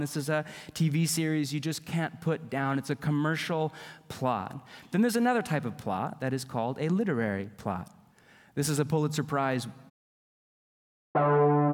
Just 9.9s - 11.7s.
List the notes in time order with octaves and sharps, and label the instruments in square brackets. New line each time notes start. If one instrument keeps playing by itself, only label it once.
[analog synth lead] D3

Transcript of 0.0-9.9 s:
This is a TV series you just can't put down. It's a commercial plot. Then there's another type of plot that is called a literary plot. This is a Pulitzer Prize